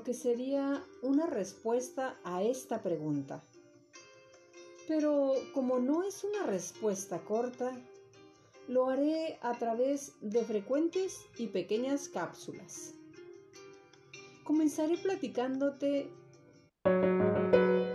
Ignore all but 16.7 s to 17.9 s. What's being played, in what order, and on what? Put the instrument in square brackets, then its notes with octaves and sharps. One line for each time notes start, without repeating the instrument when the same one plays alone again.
[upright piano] F#3 C#5
F#3
G#2
F#3
F#3 B4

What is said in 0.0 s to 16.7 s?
que sería una respuesta a esta pregunta. Pero como no es una respuesta corta, lo haré a través de frecuentes y pequeñas cápsulas. Comenzaré platicándote